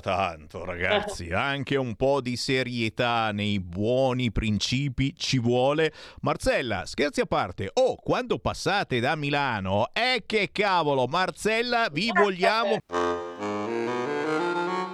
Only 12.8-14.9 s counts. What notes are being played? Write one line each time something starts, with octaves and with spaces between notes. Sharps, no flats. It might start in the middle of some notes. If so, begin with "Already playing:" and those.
F2
G#2
A#2
B2
D3
D#3
F3
F3
F#3